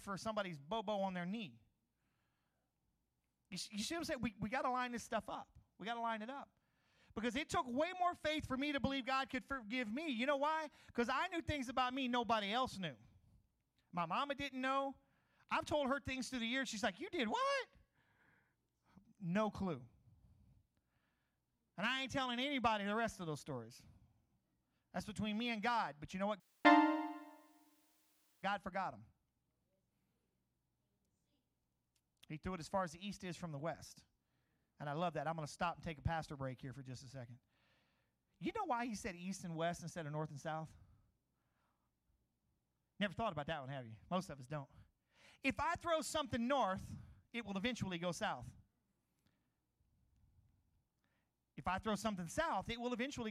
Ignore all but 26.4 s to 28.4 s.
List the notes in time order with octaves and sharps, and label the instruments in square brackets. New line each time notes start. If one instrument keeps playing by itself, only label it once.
[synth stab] D4 D#4 F5 A5 A#5 C6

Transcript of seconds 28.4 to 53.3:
God forgot them. He threw it as far as the east is from the west. And I love that. I'm going to stop and take a pastor break here for just a second. You know why he said east and west instead of north and south? Never thought about that one, have you? Most of us don't. If I throw something north, it will eventually go south. If I throw something south, it will eventually